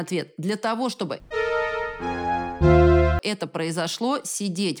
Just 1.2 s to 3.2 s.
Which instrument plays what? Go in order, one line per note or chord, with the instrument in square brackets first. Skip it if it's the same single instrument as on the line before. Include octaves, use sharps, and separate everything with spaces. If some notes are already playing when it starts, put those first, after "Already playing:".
[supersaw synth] A4 A#4 D#5
F2 G#5
[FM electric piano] D#2 [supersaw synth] F4 C5 E5